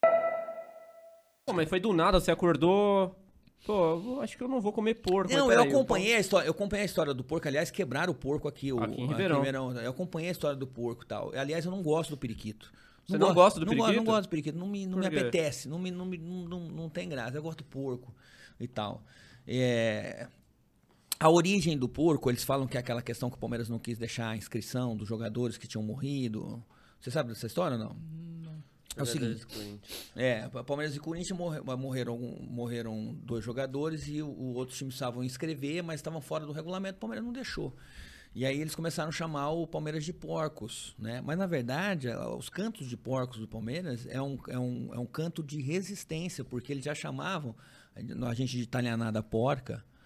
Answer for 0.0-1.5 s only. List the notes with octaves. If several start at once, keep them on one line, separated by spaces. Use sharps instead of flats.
E5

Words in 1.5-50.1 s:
Pô, mas foi do nada, você acordou. Pô, acho que eu não vou comer porco. Não, eu acompanhei a história. Eu acompanhei a história do porco. Aliás, quebraram o porco aqui. O, aqui em Ribeirão. Aqui em Ribeirão. Eu acompanhei a história do porco e tal. Aliás, eu não gosto do periquito. Você não, não gosta do não periquito? Gosto, não gosto do periquito. Não me, não me apetece. Não, me, não, me, não, não, não tem graça. Eu gosto do porco e tal. É, a origem do porco, eles falam que é aquela questão que o Palmeiras não quis deixar a inscrição dos jogadores que tinham morrido. Você sabe dessa história ou não? Não. É o seguinte. É, Palmeiras e Corinthians morreram, morreram dois jogadores e o, o outros times estavam inscrever, mas estavam fora do regulamento, o Palmeiras não deixou. E aí eles começaram a chamar o Palmeiras de porcos, né? Mas na verdade, os cantos de porcos do Palmeiras é um, é um, é um canto de resistência, porque eles já chamavam a gente de italianada porca,